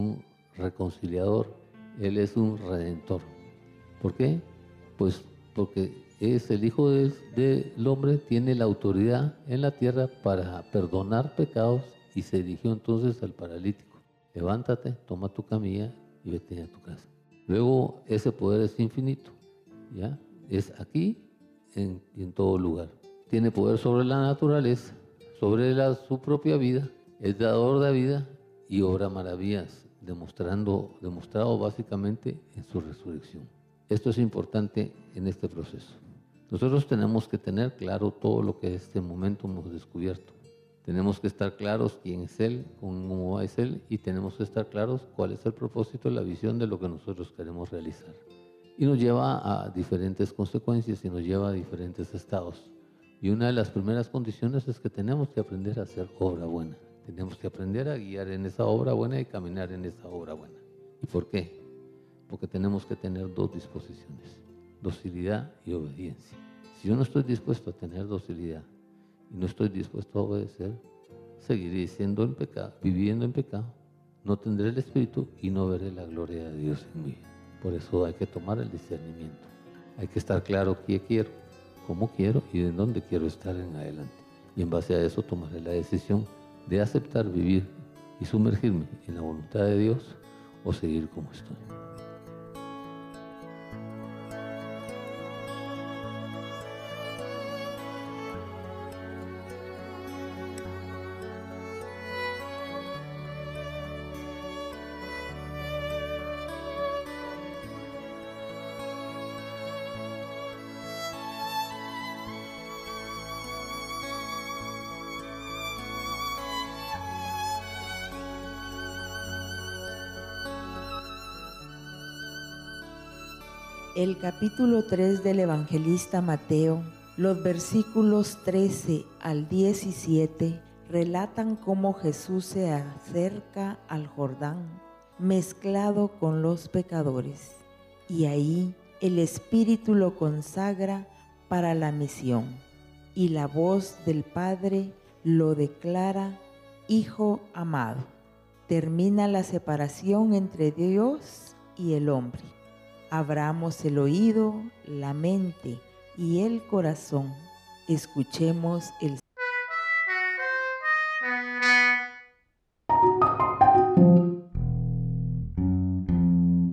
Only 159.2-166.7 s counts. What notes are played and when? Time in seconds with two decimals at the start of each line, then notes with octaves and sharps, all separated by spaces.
159.39 B4
159.70 E5
160.08 F#4
160.38 C5
160.83 D#5
161.22 B3
161.61 B3
162.89 A#5
163.02 F#4
163.22 D#6
163.40 C6
163.61 G5
163.75 F#4
163.97 F3
164.55 E1
165.58 F#2
166.09 F2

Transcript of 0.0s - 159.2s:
un reconciliador, Él es un redentor. ¿Por qué? Pues porque es el Hijo del hombre, tiene la autoridad en la tierra para perdonar pecados y se dirigió entonces al paralítico. Levántate, toma tu camilla y vete a tu casa. Luego ese poder es infinito, ¿ya? Es aquí en, en todo lugar. Tiene poder sobre la naturaleza, sobre la, su propia vida, es dador de vida y obra maravillas, demostrando, demostrado básicamente en su resurrección. Esto es importante en este proceso. Nosotros tenemos que tener claro todo lo que en este momento hemos descubierto. Tenemos que estar claros quién es Él, cómo es Él y tenemos que estar claros cuál es el propósito, la visión de lo que nosotros queremos realizar. Y nos lleva a diferentes consecuencias y nos lleva a diferentes estados. Y una de las primeras condiciones es que tenemos que aprender a hacer obra buena. Tenemos que aprender a guiar en esa obra buena y caminar en esa obra buena. ¿Y por qué? Porque tenemos que tener dos disposiciones, docilidad y obediencia. Si yo no estoy dispuesto a tener docilidad y no estoy dispuesto a obedecer, seguiré siendo en pecado, viviendo en pecado, no tendré el Espíritu y no veré la gloria de Dios en mí. Por eso hay que tomar el discernimiento. Hay que estar claro qué quiero, cómo quiero y de dónde quiero estar en adelante. Y en base a eso tomaré la decisión de aceptar vivir y sumergirme en la voluntad de Dios o seguir como estoy. El capítulo 3 del evangelista Mateo, los versículos 13 al 17 relatan cómo Jesús se acerca al Jordán mezclado con los pecadores y ahí el Espíritu lo consagra para la misión y la voz del Padre lo declara Hijo amado. Termina la separación entre Dios y el hombre abramos el oído, la mente y el corazón. Escuchemos el